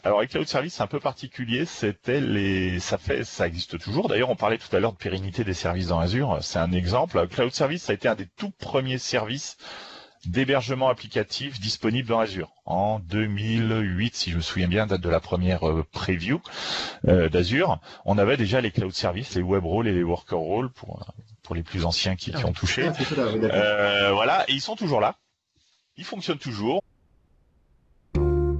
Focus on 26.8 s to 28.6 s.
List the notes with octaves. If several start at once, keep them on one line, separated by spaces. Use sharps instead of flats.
D2 F4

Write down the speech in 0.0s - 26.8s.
Alors les cloud services, un peu particulier. C'était les, ça fait, ça existe toujours. D'ailleurs, on parlait tout à l'heure de pérennité des services dans Azure. C'est un exemple. Cloud service, ça a été un des tout premiers services d'hébergement applicatif disponible dans Azure. En 2008, si je me souviens bien, date de la première euh, preview euh, d'Azure, on avait déjà les cloud services, les web roles et les worker roles pour pour les plus anciens qui, qui ont touché. Ah, euh, voilà, et ils sont toujours là il fonctionne toujours.